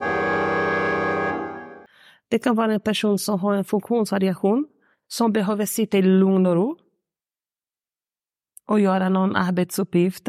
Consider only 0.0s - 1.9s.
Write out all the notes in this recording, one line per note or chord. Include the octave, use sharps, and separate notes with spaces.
E2 G2 A#3 G#4 C#5 G5